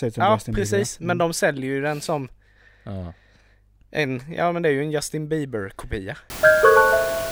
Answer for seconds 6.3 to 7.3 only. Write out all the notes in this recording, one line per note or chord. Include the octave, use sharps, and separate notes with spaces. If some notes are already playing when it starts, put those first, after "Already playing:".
D#5 F6 G6 G#6
A4 A#4 C5 C#6 F#6 G#6
C5 A5 C#6 F#6
E5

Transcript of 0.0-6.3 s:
som ja Justin Bieber. precis. Men de säljer ju den som Ja. en, ja men det är ju en Justin Bieber kopia.